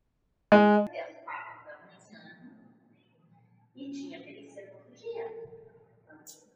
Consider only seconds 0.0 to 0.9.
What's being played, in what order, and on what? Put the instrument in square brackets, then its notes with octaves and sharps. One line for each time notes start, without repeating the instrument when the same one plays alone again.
[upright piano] G#3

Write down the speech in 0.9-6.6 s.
até as quatro da manhã, e tinha perícia no outro dia.